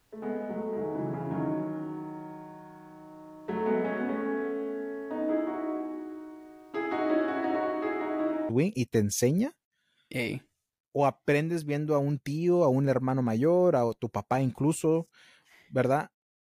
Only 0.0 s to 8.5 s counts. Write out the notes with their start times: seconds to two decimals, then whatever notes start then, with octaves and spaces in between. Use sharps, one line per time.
0.13 A3
0.22 G#3 B3
0.50 F#3 A3
0.73 G#3
0.76 D#3 F#3
0.94 C#3 E3
1.12 C#3 E3
1.31 D#3 F#3
3.48 F#3 A3
3.66 G#3 B3
3.85 C#4
3.97 B3
4.09 A3 C#4
5.10 B3 D#4
5.29 E4 G#4
5.47 D#4 F#4
6.74 E4 G#4
6.91 D#4 F#4
7.09 C#4 E4
7.28 F#4
7.36 E4
7.43 D#4 F#4
7.55 D#4 F#4
7.82 E4 G#4
8.00 D#4 F#4
8.19 E4
8.29 D#4